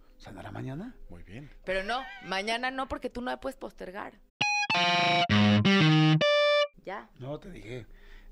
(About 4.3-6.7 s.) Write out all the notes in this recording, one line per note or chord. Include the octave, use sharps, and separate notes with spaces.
G#5
F5 A5
G#2
G3
D#3
D5